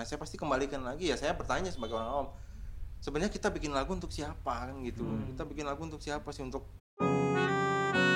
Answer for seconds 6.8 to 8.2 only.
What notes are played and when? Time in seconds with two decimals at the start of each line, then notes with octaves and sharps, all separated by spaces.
7.00 F2 C#3 F#3 B3 G#4
7.35 F#4
7.46 G4
7.93 C#3 F#3 B3 F#4